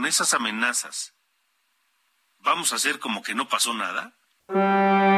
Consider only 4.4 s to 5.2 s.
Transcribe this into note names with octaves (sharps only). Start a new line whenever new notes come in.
G3